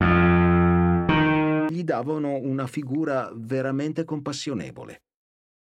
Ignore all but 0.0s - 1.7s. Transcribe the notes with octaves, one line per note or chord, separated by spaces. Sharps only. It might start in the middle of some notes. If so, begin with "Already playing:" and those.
F2
D#3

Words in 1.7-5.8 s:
gli davano una figura veramente compassionevole.